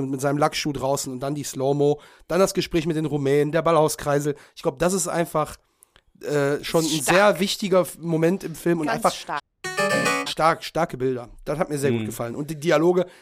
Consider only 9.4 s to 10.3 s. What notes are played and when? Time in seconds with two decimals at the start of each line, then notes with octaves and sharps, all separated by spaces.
9.64 F#4
9.77 G3 G#4 D5
9.90 A#1 C#3 G#3 C5 D5
10.05 C#4 B4 D#5 F#5 C#6 D6